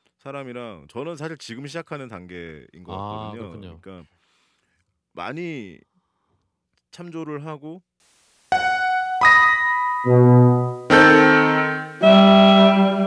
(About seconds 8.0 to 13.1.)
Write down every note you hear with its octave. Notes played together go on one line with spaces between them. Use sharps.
F#5
B5 D#6 A#6
B2
D#3 C4 A4 G6
G3 E5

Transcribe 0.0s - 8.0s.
사람이랑 저는 사실 지금 시작하는 단계인 것 아, 같거든요. 그렇군요. 그러니까 많이 참조를 하고